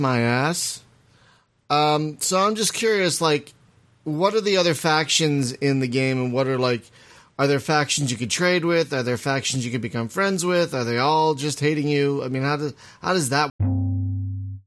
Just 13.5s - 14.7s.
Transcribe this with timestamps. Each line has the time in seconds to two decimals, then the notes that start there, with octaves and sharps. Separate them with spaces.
13.60 G2 A#3 C4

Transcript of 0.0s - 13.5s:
my ass. Um, so I'm just curious, like, what are the other factions in the game, and what are like, are there factions you could trade with? Are there factions you could become friends with? Are they all just hating you? I mean, how does how does that